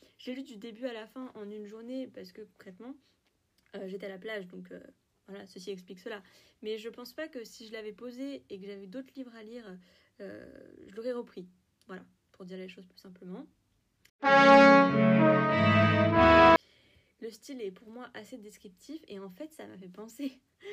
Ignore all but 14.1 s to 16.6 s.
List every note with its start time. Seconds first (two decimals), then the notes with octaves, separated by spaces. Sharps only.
14.25 D#3 F#3 A3 C#4
14.88 C#3 F#3 A3
15.19 D#4
15.51 G#2 E3 A3 E4
16.12 D#2 D#3 G#3 B3 E4 F#4